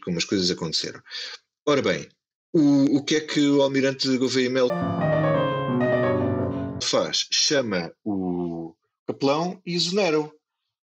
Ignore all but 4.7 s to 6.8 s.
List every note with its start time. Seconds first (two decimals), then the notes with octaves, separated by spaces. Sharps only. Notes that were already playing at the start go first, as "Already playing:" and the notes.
Already playing: F3 D5
4.81 A1
4.98 D#2 D#5
5.12 D#3 D5
5.23 C#5
5.34 C#3 C5
5.52 C#2
5.68 B2
5.80 D#5
5.86 B2
5.92 D5
6.03 G2 C#5
6.21 A1 D5
6.38 F#1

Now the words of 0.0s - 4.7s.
como as coisas aconteceram. Ora bem, o, o que é que o Almirante Gouveia Melo